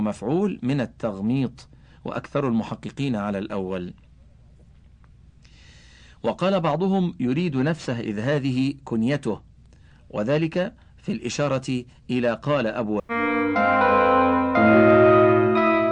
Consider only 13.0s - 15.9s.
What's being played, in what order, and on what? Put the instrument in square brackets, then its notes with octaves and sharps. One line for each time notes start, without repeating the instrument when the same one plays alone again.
[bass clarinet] G2 [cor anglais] A#3
[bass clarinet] G#3 [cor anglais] C4 [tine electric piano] F5
[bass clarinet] F2 [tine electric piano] B4
[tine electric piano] A2 F5 [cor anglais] D#5
[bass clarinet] B2
[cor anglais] E4 [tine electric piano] E5 D#6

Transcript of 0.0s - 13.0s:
مفعول من التغميط. وأكثر المحققين على الأول. وقال بعضهم يريد نفسه إذ هذه كنيته وذلك في الإشارة إلى قال أبو